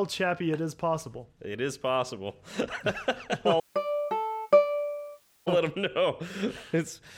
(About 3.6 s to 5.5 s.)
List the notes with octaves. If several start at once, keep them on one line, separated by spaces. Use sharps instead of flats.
D5
A4
D5